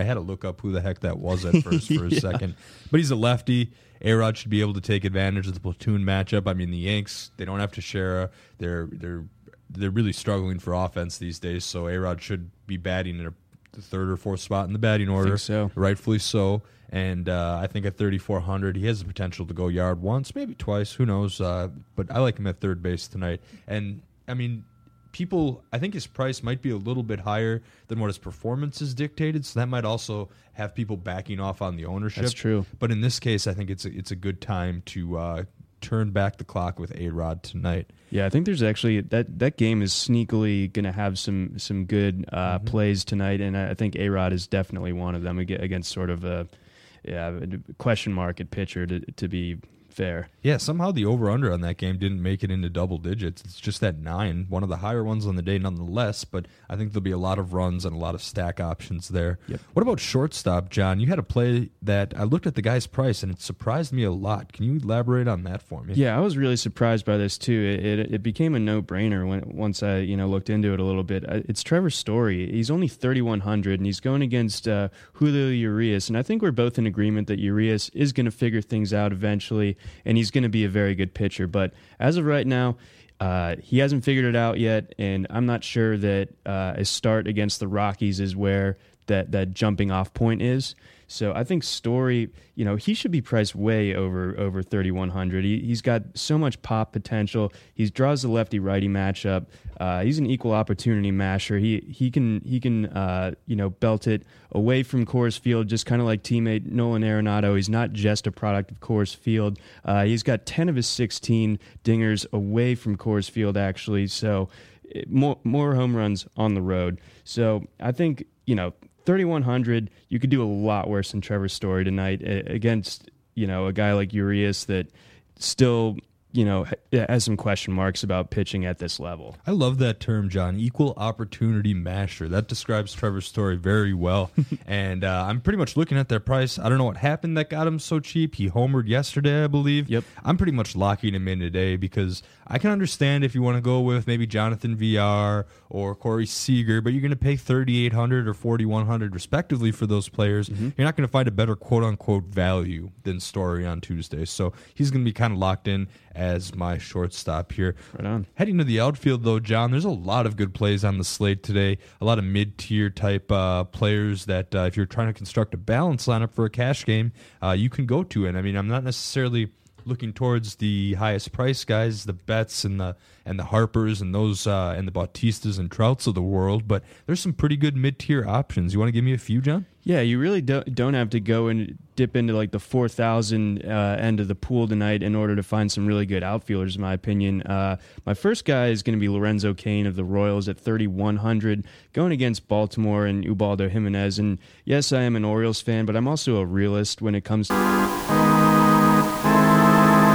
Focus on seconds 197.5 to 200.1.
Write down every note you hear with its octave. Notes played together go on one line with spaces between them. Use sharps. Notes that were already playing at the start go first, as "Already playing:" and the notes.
Already playing: G3 B3 D4 F4 G#4
D#3 G#3 B3 D#4
D#3 G#3 C4 E4 A4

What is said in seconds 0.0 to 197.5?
I had to look up who the heck that was at first for a yeah. second, but he's a lefty. Arod should be able to take advantage of the platoon matchup. I mean, the Yanks they don't have to share. They're they're they're really struggling for offense these days. So Arod should be batting in a, the third or fourth spot in the batting order. so rightfully so. And uh, I think at 3,400, he has the potential to go yard once, maybe twice. Who knows? Uh, but I like him at third base tonight. And I mean, people, I think his price might be a little bit higher than what his performance is dictated. So that might also have people backing off on the ownership. That's true. But in this case, I think it's a, it's a good time to uh, turn back the clock with A Rod tonight. Yeah, I think there's actually that that game is sneakily going to have some some good uh, mm-hmm. plays tonight, and I think A Rod is definitely one of them against sort of a yeah a question mark at pitcher to to be fair. Yeah, somehow the over under on that game didn't make it into double digits. It's just that nine, one of the higher ones on the day nonetheless, but I think there'll be a lot of runs and a lot of stack options there. Yep. What about shortstop, John? You had a play that I looked at the guy's price and it surprised me a lot. Can you elaborate on that for me? Yeah, I was really surprised by this too. It, it, it became a no brainer when once I you know looked into it a little bit. Uh, it's Trevor Story. He's only 3,100 and he's going against uh, Julio Urias, and I think we're both in agreement that Urias is going to figure things out eventually and he's going to be a very good pitcher. But as of right now, uh, he hasn't figured it out yet, and I'm not sure that uh, a start against the Rockies is where that that jumping off point is. So I think Story, you know, he should be priced way over over 3100. He, he's got so much pop potential. He draws the lefty righty matchup. Uh, he's an equal opportunity masher. He he can he can uh, you know belt it away from Coors Field, just kind of like teammate Nolan Arenado. He's not just a product of Coors Field. Uh, he's got 10 of his 16 dingers away from Coors Field actually. So more more home runs on the road. So I think you know 3100, you could do a lot worse than Trevor Story tonight against, you know, a guy like Urias that still you know, has some question marks about pitching at this level. I love that term, John. Equal opportunity masher. That describes Trevor's story very well. and uh, I'm pretty much looking at their price. I don't know what happened that got him so cheap. He homered yesterday, I believe. Yep. I'm pretty much locking him in today because I can understand if you want to go with maybe Jonathan Villar or Corey Seager, but you're going to pay 3800 or 4100 respectively for those players. Mm-hmm. You're not going to find a better quote unquote value than Story on Tuesday. So he's going to be kind of locked in as my shortstop here. Right on. Heading to the outfield, though, John, there's a lot of good plays on the slate today. A lot of mid tier type uh, players that, uh, if you're trying to construct a balance lineup for a cash game, uh, you can go to. And I mean, I'm not necessarily looking towards the highest price guys, the Betts and the and the Harpers and those uh, and the Bautistas and Trouts of the world, but there's some pretty good mid tier options. You want to give me a few, John? Yeah, you really don't don't have to go and dip into like the four thousand uh, end of the pool tonight in order to find some really good outfielders. In my opinion, uh, my first guy is going to be Lorenzo Cain of the Royals at thirty one hundred, going against Baltimore and Ubaldo Jimenez. And yes, I am an Orioles fan, but I'm also a realist when it comes